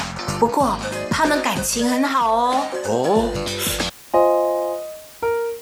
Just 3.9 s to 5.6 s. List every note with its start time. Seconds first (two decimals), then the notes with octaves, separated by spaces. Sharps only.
4.14 F4 C5 D#5 F5 G#5 C6
5.22 A#4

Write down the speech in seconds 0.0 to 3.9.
不过他们感情很好哦。哦，